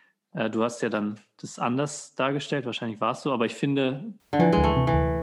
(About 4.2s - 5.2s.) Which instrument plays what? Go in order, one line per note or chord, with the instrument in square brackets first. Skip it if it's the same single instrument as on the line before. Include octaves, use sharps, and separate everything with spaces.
[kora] D3
[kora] E3 [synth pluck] F3
[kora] G#3
[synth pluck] D2
[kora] A3
[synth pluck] C3
[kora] E3
[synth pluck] D2